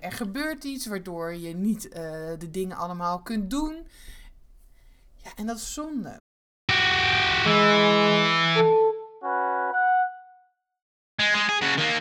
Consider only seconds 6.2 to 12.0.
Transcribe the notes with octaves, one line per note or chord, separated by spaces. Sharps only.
F#4 G4
E3 G#3
A4
C#4 F#4 B4
F#5
G#3
G#3
G#4
C#3 F#4
D#3 A#3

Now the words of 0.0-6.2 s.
er gebeurt iets waardoor je niet uh, de dingen allemaal kunt doen. Ja, en dat is zonde.